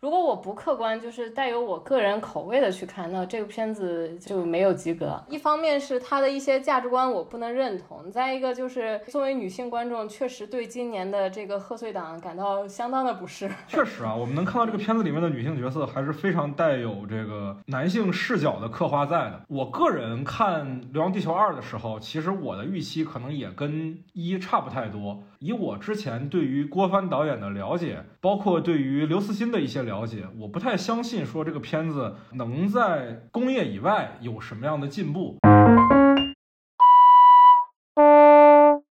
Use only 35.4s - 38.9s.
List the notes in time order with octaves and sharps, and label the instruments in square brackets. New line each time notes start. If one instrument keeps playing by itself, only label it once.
[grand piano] G#2
A#3
C6
C#4
F7
[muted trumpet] B5
D4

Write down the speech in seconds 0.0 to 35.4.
如果我不客观，就是带有我个人口味的去看，那这个片子就没有及格。一方面是他的一些价值观我不能认同，再一个就是作为女性观众，确实对今年的这个贺岁档感到相当的不适。确实啊，我们能看到这个片子里面的女性角色还是非常带有这个男性视角的刻画在的。我个人看《流浪地球二》的时候，其实我的预期可能也。也跟一差不太多。以我之前对于郭帆导演的了解，包括对于刘慈欣的一些了解，我不太相信说这个片子能在工业以外有什么样的进步。